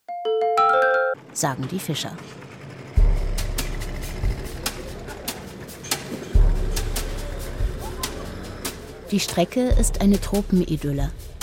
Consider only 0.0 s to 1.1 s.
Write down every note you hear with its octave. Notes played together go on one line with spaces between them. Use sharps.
F5
A4
F5
G5 E6
C5 F6
G6
C5 F6